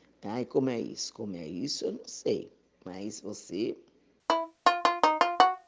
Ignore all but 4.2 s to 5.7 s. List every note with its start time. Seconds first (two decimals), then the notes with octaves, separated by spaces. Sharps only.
4.30 E4
4.66 F4
4.85 F4
5.03 D#4
5.21 F4
5.40 F#4